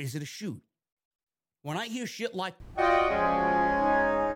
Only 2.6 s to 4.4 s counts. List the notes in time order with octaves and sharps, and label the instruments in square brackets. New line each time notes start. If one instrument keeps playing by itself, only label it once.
[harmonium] F4 D5 G5 [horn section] F#4 D#5
[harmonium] F3 [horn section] G#3 C#4 G#5
[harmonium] D#4